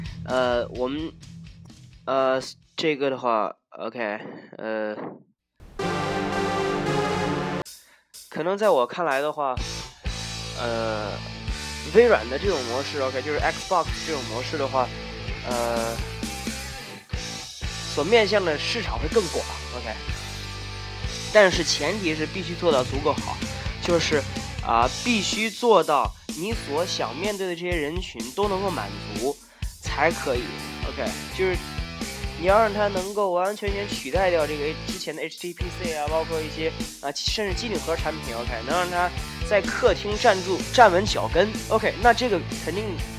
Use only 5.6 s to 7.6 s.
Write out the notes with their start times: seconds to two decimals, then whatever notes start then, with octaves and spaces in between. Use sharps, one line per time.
5.79 G2 D3 F3 G4
6.32 G4
6.86 F#2 D3 F3 G#4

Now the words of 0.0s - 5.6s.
呃，我们呃 这个的话，OK，呃，